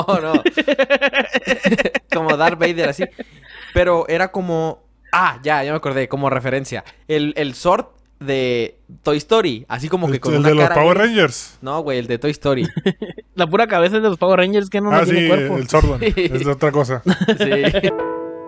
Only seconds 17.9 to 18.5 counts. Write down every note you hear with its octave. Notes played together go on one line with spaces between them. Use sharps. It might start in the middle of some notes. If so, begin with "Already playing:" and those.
Already playing: E4 A4
B4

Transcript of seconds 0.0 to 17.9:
no. como Darth Vader, así. Pero era como. Ah, ya, ya me acordé, como referencia. El, el Sword de Toy Story, así como que con el una de los cara Power Rangers. No, güey, el de Toy Story. La pura cabeza de los Power Rangers que no, no ah, sí, tiene cuerpo. el Sordon. es de otra cosa. Sí.